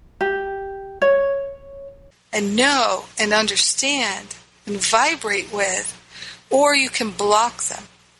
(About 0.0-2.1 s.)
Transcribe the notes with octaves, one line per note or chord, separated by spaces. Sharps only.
G4
C#5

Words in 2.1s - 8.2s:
and know and understand and vibrate with, or you can block them.